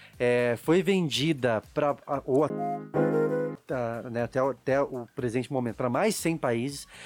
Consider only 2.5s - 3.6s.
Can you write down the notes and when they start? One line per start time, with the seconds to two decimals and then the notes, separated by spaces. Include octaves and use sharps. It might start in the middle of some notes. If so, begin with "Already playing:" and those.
Already playing: D#3 G#3 C4 F4
2.58 F5
2.94 D#3 G#3 C4 F4 B4
3.12 A#4
3.30 B4